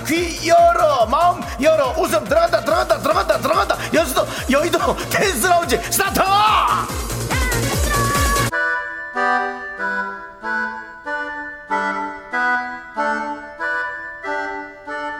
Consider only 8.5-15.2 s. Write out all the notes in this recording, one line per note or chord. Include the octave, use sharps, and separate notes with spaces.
E4 B4 D5
B3 G4 D5
G3 E4 B4
A3 E4 B4
D4 B4 D5
G3 D4 A4 E5
B3 E4 B4 E5
A3 D4 A4
E4 B4 D5
D4 G4 E5
D4 A4 D5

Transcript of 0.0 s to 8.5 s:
귀 열어 마음 열어 웃음. 들어간다 들어간다 들어간다 들어간다. 여수도 여의도 댄스 라운지 스타트!